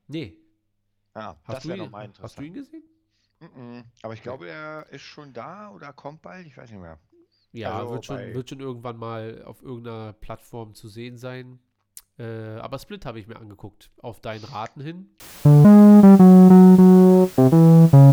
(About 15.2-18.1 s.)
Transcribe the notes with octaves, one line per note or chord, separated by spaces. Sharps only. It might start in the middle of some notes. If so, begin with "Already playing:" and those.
D3
G#3
G3
F#3
F#3
F#3
C3
E3
C#3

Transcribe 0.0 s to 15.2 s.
Nee. Ah, hast das wäre nochmal interessant. Hast du ihn gesehen? Aber ich glaube, er ist schon da oder kommt bald, ich weiß nicht mehr. Ja, also wird, schon, wird schon irgendwann mal auf irgendeiner Plattform zu sehen sein. Äh, aber Split habe ich mir angeguckt, auf deinen Raten hin.